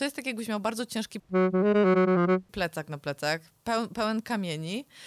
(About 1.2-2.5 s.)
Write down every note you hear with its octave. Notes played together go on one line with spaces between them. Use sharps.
F#3
F#3
G#3
G#3
F#3
F#3
F#3
F3
F#3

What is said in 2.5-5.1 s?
plecak na plecach, pełen, pełen kamieni